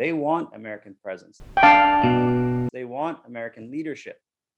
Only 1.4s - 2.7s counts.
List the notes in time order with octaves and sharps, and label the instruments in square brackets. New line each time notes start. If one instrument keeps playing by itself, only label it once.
[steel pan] G5
[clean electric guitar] D4 [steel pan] F5 A5
[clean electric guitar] B2